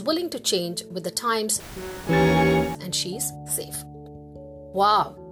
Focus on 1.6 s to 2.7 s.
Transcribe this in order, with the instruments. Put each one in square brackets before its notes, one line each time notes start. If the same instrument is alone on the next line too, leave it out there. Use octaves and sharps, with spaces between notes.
[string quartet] F#3
[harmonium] D#2 C#4 [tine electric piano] E3 G4 A6 [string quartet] G#5 A#5 C#6